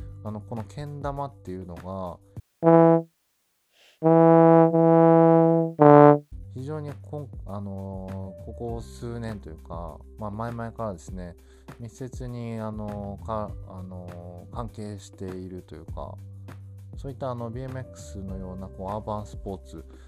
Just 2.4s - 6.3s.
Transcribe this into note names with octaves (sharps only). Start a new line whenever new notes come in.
E3
E3
E3
D3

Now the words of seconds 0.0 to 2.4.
あのこのけん玉っていうのが